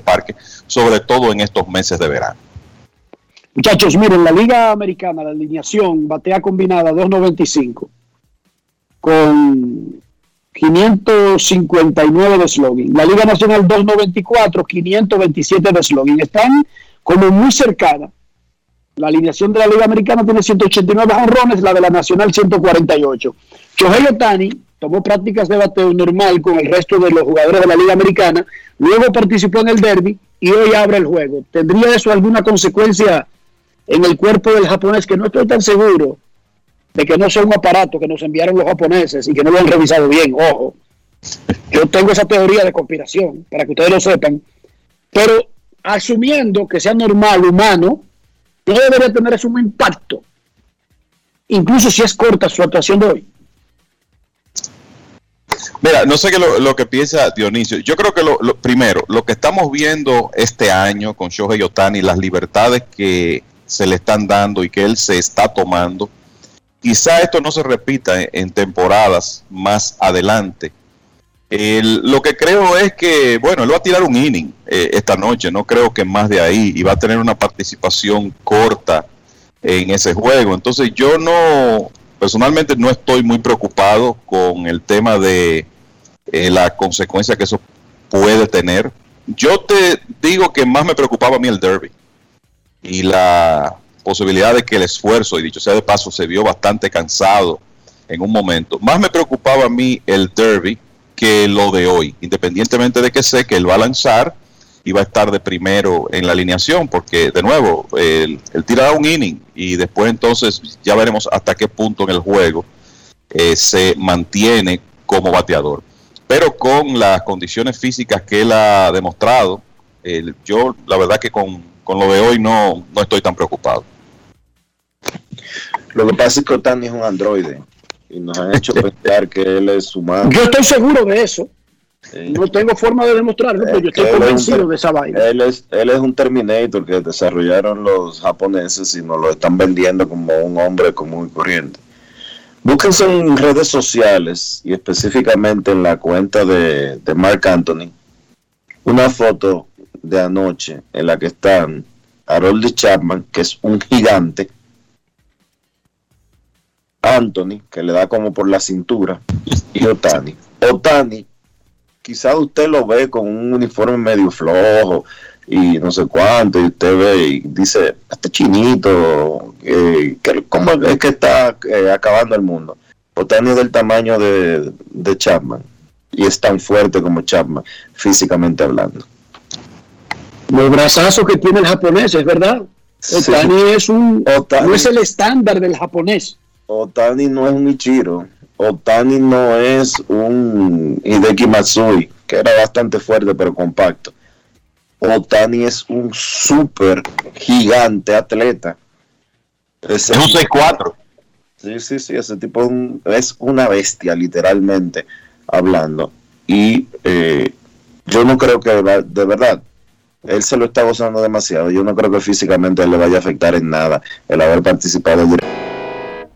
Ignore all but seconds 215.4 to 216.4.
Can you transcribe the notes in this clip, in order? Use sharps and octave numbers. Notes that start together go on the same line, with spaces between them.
F#2 C3 A#3 D#4 G#4 B4